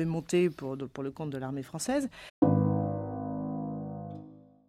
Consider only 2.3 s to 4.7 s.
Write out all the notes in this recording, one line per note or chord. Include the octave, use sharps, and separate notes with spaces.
G#1 B4